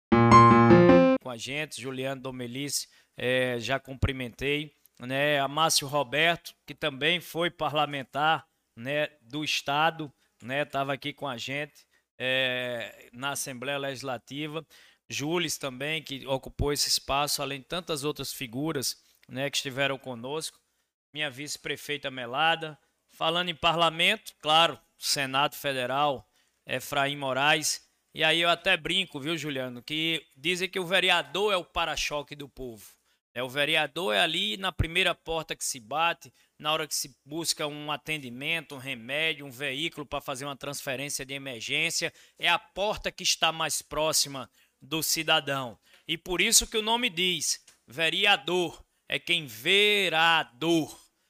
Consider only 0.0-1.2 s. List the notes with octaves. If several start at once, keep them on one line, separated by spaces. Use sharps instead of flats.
A#2
A#2 C6
A#2
F3
C4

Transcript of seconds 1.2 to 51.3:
com a gente, Juliano Domelice, é, já cumprimentei. Né, a Márcio Roberto, que também foi parlamentar né, do Estado, estava né, aqui com a gente é, na Assembleia Legislativa. Jules também, que ocupou esse espaço, além de tantas outras figuras né, que estiveram conosco. Minha vice-prefeita Melada. Falando em parlamento, claro, Senado Federal, Efraim Moraes. E aí eu até brinco, viu, Juliano, que dizem que o vereador é o para-choque do povo. É, o vereador é ali na primeira porta que se bate, na hora que se busca um atendimento, um remédio, um veículo para fazer uma transferência de emergência. É a porta que está mais próxima do cidadão. E por isso que o nome diz: vereador é quem verá dor.